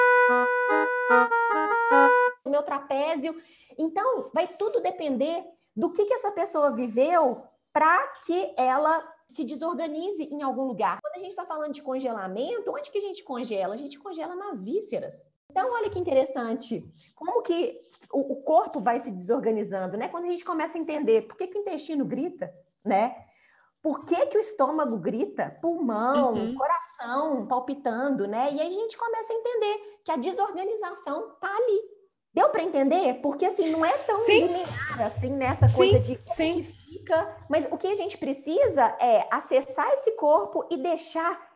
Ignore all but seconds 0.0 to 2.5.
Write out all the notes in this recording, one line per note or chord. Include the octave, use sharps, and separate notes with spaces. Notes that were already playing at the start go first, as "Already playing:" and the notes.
Already playing: B4
B3
D#4 G#4
B3 A#4
A#4
D#4 G#4
A#4
C#4 B4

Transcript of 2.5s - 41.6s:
meu trapézio. Então, vai tudo depender do que, que essa pessoa viveu para que ela se desorganize em algum lugar. Quando a gente está falando de congelamento, onde que a gente congela? A gente congela nas vísceras. Então, olha que interessante, como que o, corpo vai se desorganizando, né? Quando a gente começa a entender por que, que o intestino grita, né? por que, que o estômago grita? Pulmão, uhum. coração palpitando, né? E aí a gente começa a entender que a desorganização tá ali. Deu para entender? Porque assim, não é tão sim. linear assim nessa sim, coisa de sim. que fica, mas o que a gente precisa é acessar esse corpo e deixar